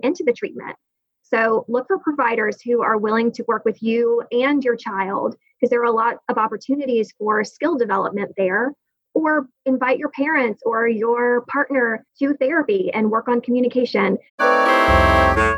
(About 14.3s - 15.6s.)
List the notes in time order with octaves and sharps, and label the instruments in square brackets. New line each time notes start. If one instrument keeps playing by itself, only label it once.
[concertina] A3 C4 D#4 [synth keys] B4 F#6 [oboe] C#5 [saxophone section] D5
[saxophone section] E4 G4 C5
[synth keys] C2 F2 [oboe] C#5
[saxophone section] A2 [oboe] C#5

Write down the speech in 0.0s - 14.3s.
into the treatment. So look for providers who are willing to work with you and your child because there are a lot of opportunities for skill development there. Or invite your parents or your partner to therapy and work on communication.